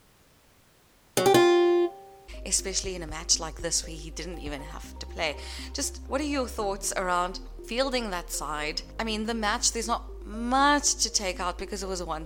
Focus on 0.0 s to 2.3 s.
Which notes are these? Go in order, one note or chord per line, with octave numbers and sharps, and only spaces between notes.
F#3
G4
F4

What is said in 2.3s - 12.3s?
especially in a match like this where he didn't even have to play. Just what are your thoughts around fielding that side? I mean, the match, there's not much to take out because it was a one